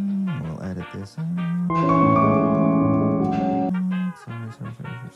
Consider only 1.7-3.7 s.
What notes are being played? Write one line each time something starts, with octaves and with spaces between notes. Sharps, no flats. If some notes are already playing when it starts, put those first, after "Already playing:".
Already playing: E3 C6
C#4
C#6
A2
D6
G#3
E3
C#4
A2
G#3
F#3
C#4